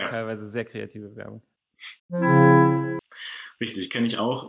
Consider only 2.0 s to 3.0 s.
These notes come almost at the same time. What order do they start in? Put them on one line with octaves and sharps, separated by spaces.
F3 C4 E4 C#3